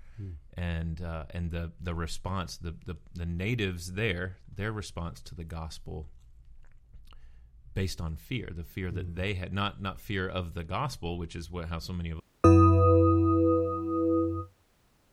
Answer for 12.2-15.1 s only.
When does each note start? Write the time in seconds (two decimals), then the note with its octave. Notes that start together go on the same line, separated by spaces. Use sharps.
12.44 F#2 E4 B4 D#6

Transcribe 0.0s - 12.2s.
Mm. And uh, and the the response the, the the natives there their response to the gospel based on fear, the fear that mm-hmm. they had not not fear of the gospel, which is what how so many of